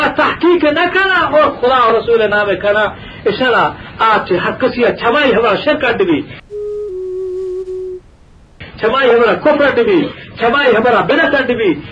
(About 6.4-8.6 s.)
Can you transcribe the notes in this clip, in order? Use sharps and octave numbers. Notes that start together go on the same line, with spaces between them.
G#4
F#4
F#4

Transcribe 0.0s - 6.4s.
تحقیق نہ کرنا اور خدا رسول نام کرنا اشارہ، آج ہر کسی چھمائی ہمارا شرک ڈبی